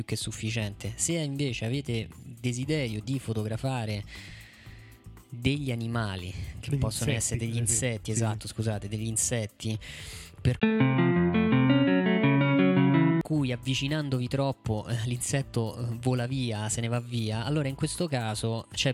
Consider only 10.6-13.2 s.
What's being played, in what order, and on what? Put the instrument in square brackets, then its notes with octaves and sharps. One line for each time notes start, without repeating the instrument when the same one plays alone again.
[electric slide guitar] A3
C3
F3
F2
A3
C3
C#4
F#3
A3
C#3
C#4
F#3
C#3
E3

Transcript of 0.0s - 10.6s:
che sufficiente. Se invece avete desiderio di fotografare degli animali che degli possono insetti, essere degli insetti, sì. esatto, scusate, degli insetti per